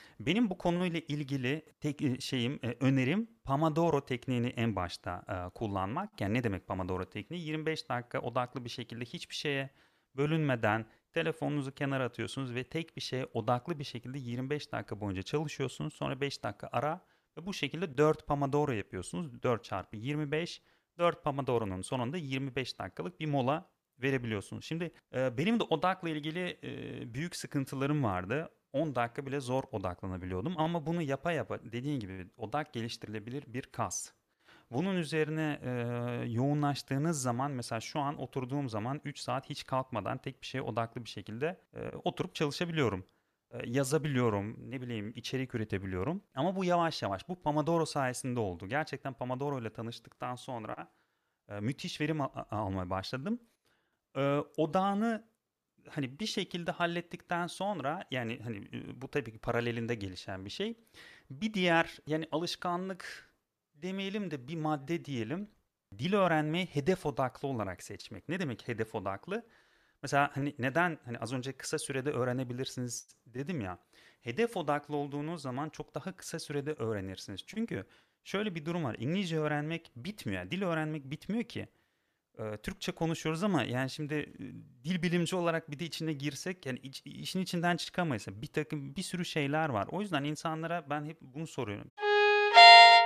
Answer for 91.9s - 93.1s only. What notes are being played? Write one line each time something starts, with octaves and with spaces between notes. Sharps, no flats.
G#4
A#4 F5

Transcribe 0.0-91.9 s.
Benim bu konuyla ilgili tek e, şeyim, önerim Pomodoro tekniğini en başta kullanmak. Yani ne demek Pomodoro tekniği? 25 dakika odaklı bir şekilde hiçbir şeye bölünmeden telefonunuzu kenara atıyorsunuz ve tek bir şeye odaklı bir şekilde 25 dakika boyunca çalışıyorsunuz. Sonra 5 dakika ara ve bu şekilde 4 Pomodoro yapıyorsunuz. 4 çarpı 25. 4 Pomodoro'nun sonunda 25 dakikalık bir mola verebiliyorsunuz. Şimdi e, benim de odakla ilgili e, büyük sıkıntılarım vardı. 10 dakika bile zor odaklanabiliyordum ama bunu yapa yapa dediğin gibi odak geliştirilebilir bir kas. Bunun üzerine e, yoğunlaştığınız zaman mesela şu an oturduğum zaman 3 saat hiç kalkmadan tek bir şeye odaklı bir şekilde e, oturup çalışabiliyorum. E, yazabiliyorum, ne bileyim içerik üretebiliyorum. Ama bu yavaş yavaş. Bu Pomodoro sayesinde oldu. Gerçekten Pomodoro ile tanıştıktan sonra e, müthiş verim al- almaya başladım. E, odağını hani bir şekilde hallettikten sonra yani hani bu tabii ki paralelinde gelişen bir şey. Bir diğer yani alışkanlık demeyelim de bir madde diyelim. Dil öğrenmeyi hedef odaklı olarak seçmek. Ne demek hedef odaklı? Mesela hani neden hani az önce kısa sürede öğrenebilirsiniz dedim ya. Hedef odaklı olduğunuz zaman çok daha kısa sürede öğrenirsiniz. Çünkü şöyle bir durum var. İngilizce öğrenmek bitmiyor. Dil öğrenmek bitmiyor ki Türkçe konuşuyoruz ama yani şimdi e, dil bilimci olarak bir de içine girsek yani iç, işin içinden çıkamayız. Bir takım bir sürü şeyler var. O yüzden insanlara ben hep bunu soruyorum.